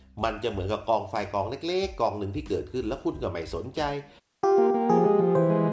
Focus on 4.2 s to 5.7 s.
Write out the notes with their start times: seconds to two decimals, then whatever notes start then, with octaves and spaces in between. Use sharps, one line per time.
4.43 F4 G4
4.58 A#3
4.74 A#3
4.89 F3 G#4
5.04 G#3
5.19 F3
5.35 E3 C5
5.50 G#3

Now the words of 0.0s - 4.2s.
มันจะเหมือนกับกองไฟกองเล็ก ๆ กองหนึ่งที่เกิดขึ้นแล้วคุณก็ไม่สนใจ